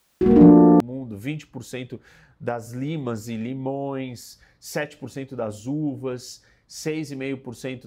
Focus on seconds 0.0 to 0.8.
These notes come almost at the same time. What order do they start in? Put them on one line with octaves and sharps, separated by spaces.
F#4 A#3 A3 D4 F3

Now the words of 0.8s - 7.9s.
mundo, 20% das limas e limões, 7% das uvas, 6,5%